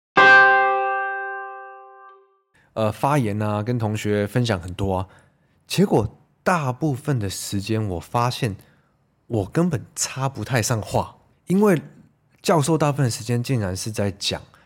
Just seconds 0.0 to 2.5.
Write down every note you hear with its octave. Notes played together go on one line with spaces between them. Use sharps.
G4 C5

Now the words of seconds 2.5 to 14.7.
呃发言啊，跟同学分享很多啊，结果大部分的时间我发现。我根本插不太上话，因为教授大部分时间竟然是在讲